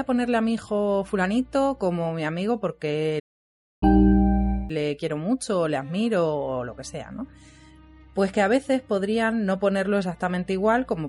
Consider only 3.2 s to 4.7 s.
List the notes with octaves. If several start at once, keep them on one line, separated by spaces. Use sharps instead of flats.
A#1 G3 D#4 G5